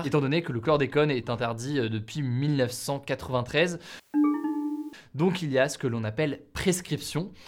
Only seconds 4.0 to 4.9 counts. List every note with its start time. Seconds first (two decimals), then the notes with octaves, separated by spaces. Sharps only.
4.14 D4
4.24 G#4
4.34 E4
4.44 D#4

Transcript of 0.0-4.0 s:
étant donné que le chlordécone est interdit euh, depuis 1993.